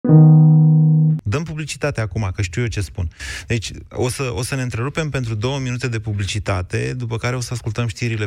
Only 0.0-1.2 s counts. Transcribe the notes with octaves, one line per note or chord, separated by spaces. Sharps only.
D#3 B3